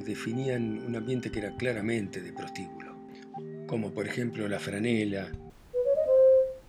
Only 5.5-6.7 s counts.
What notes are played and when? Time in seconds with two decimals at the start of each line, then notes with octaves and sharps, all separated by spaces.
5.74 B4
5.85 C#5
5.96 D#5
6.07 C5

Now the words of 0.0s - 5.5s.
definían un ambiente que era claramente de prostíbulo. Como por ejemplo La Franela,